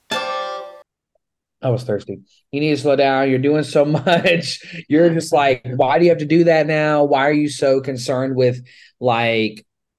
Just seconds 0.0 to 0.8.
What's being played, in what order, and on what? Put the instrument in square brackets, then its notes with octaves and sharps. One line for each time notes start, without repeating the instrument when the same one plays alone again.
[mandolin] F4 C5 D6 [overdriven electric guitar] D5 G5 [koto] A5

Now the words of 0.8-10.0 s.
I was thirsty. You need to slow down. You're doing so much. You're just like, why do you have to do that now? Why are you so concerned with like